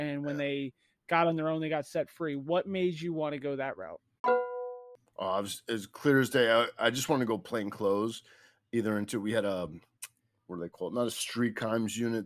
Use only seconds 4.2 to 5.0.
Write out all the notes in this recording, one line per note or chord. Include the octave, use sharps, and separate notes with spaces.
B4 F#5 B5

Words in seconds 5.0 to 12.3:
Oh, I was as clear as day. I, I just want to go plain clothes, either into we had a what do they call it? Not a street crimes unit.